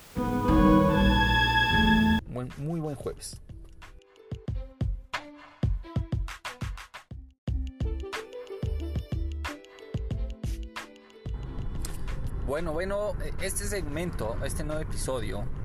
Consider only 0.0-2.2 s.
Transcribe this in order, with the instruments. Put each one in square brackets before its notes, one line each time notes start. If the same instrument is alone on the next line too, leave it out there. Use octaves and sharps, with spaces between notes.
[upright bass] G#2 [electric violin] B3
[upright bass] D#3 G3 [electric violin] B4 C#5
[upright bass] A#1 [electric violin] A5 G#6
[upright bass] E2 A3